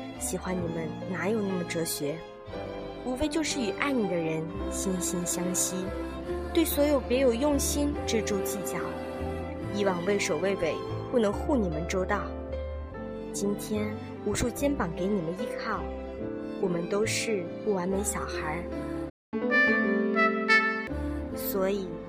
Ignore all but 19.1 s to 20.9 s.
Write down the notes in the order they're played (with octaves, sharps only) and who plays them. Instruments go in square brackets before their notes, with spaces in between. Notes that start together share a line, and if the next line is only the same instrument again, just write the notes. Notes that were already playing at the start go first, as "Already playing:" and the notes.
[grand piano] A3
B3
[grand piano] C4 [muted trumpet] D5
[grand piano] A3
G3
[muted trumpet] E5
A4